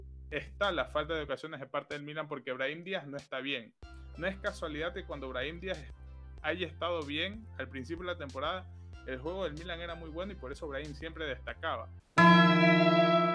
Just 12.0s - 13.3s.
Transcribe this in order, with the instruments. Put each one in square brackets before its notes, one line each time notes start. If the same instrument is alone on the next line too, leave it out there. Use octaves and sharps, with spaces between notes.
[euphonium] D#3 [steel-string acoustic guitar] F3 [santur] E4 [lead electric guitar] E5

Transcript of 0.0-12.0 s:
está la falta de ocasiones de parte del Milan porque Brahim Díaz no está bien. No es casualidad que cuando Brahim Díaz haya estado bien al principio de la temporada, el juego del Milan era muy bueno y por eso Brahim siempre destacaba.